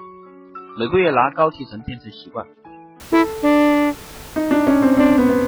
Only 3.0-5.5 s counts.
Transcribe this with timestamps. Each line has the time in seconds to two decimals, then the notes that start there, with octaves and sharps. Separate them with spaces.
3.12 E4 A4
3.43 D4
4.36 D#4
4.51 D4
4.67 C#4
4.82 C4
4.97 C4 D4
5.18 B3
5.29 B3